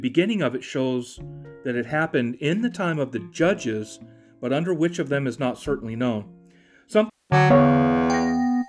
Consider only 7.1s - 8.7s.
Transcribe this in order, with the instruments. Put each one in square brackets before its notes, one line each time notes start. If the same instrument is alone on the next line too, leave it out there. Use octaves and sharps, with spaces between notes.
[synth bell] D3 [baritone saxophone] F#3
[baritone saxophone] E2 [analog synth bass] B3 [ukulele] C#5 F5
[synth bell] G5 A#6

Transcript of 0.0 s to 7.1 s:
beginning of it shows that it happened in the time of the judges, but under which of them is not certainly known. Some